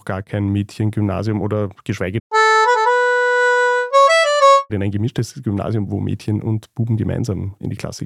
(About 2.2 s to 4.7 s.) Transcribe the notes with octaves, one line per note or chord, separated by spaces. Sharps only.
A4
B4
A4
B4
C#5
E5
D5
C#5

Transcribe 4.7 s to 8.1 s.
denn ein gemischtes Gymnasium, wo Mädchen und Buben gemeinsam in die Klasse